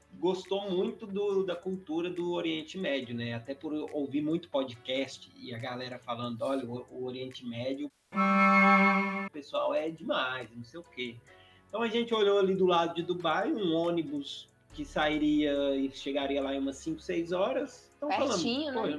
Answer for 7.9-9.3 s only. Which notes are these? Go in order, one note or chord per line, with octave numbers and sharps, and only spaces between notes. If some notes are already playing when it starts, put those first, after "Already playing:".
G3 G5 C#6 E6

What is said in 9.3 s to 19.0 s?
pessoal é demais, não sei o quê. Então a gente olhou ali do lado de Dubai, um ônibus que sairia e chegaria lá em umas 5, 6 horas. Então Pertinho, falando, né?